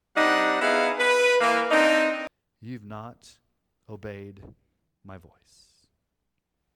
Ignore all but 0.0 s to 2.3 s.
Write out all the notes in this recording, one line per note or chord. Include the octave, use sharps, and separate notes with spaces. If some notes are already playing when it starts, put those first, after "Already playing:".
G3 C4 D4 D#4 F#5
B3 D#4 E4 G#4 F5
B4
E3 A#3
C4 D4 D#4